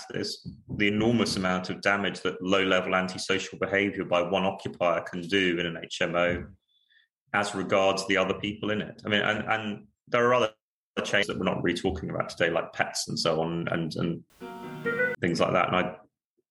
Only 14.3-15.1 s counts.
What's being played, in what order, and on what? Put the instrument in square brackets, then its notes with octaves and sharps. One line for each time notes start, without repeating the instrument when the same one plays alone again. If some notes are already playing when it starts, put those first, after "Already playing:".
[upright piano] F#3 A#3
B2 D#3
[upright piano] G#2 B2 [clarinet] A#4
[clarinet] B4